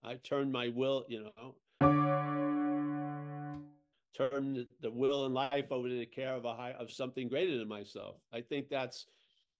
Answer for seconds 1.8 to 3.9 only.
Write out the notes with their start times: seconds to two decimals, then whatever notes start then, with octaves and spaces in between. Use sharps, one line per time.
1.81 D3 C#5 D6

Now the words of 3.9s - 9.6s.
turn the will and life over to the care of a high of something greater than myself. I think that's